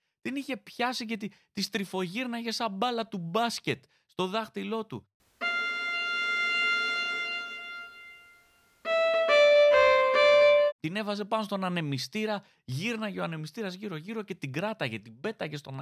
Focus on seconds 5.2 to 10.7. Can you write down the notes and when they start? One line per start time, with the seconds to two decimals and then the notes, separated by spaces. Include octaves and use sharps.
5.42 F5
8.86 E5
9.28 D5
9.71 C5
10.14 D5